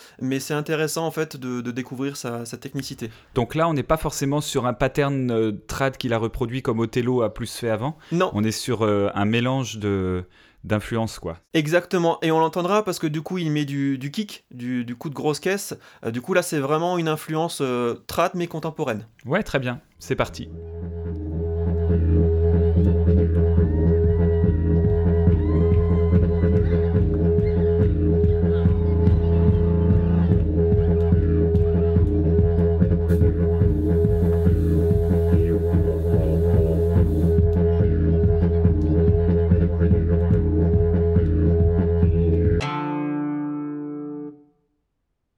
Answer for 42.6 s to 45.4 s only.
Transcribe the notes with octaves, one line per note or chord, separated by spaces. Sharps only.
D3 F3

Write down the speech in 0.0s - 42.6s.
mais c'est intéressant en fait de, découvrir sa, technicité. Donc là on n'est pas forcément sur un pattern trad qu'il a reproduit comme Othello a plus fait avant. Non. On est sur un mélange de d'influence quoi. Exactement, et on l'entendra parce que du coup il met du, kick, du, coup de grosse caisse. du coup là c'est vraiment une influence trad mais contemporaine. Ouais très bien, c'est parti.